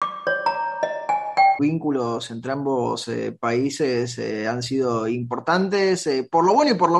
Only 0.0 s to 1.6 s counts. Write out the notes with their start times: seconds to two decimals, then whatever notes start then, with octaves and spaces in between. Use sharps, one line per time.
0.02 D6
0.27 C#5
0.46 A#5
0.83 D#5
1.09 G#5
1.37 G5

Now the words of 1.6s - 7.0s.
vínculos entre ambos eh, países eh, han sido importantes, por lo bueno y por lo